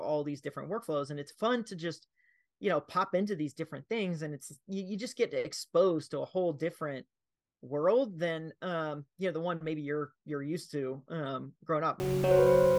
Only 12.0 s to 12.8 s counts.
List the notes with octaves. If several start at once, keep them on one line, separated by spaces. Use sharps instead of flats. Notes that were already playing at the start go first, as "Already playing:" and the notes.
Already playing: C#3 F#3
F#3 C#5
C5
B4
C5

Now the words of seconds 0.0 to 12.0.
all these different workflows. And it's fun to just you know pop into these different things and it's you, you just get exposed to a whole different world than um you know the one maybe you're you're used to um growing up